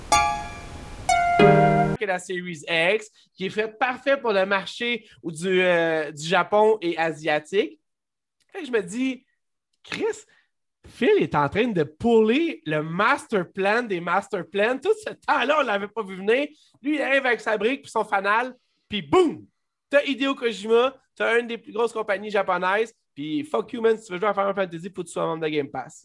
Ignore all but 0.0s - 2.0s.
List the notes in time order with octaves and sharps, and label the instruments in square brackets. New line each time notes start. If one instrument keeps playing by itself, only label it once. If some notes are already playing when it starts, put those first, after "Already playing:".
[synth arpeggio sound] F5 D6 C#7 [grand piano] G#5 D7
[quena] F5 [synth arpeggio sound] F#5
[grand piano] D#3 G3 [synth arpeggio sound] G#4